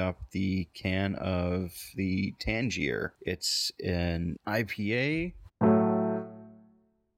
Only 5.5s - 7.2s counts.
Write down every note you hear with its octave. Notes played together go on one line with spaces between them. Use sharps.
A2 F#3 A3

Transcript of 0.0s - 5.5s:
up the can of the tangier it's an ipa